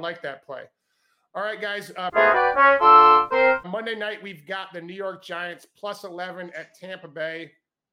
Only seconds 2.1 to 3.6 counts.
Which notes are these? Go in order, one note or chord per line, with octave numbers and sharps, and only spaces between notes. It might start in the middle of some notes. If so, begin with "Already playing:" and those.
G#2 A3 B3 F4 F#4 G#4
F#4 B4 D5 G5
C#4
D3 F4 A4 C6 D6 E6
C4 A#4 C5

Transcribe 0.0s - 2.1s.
like that play. All right, guys. Uh,